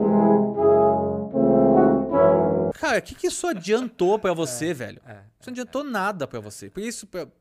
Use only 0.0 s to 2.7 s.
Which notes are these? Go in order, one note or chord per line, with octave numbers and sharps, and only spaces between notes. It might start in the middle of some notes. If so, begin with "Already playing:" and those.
Already playing: C2 C3 E3 G#3
E4 G#4
F#2 C#3 G#3 E4 G#4
C#2 C#3 E3 A3 C4
D#4 F#4
G#1 F#2 E3 C#4 E4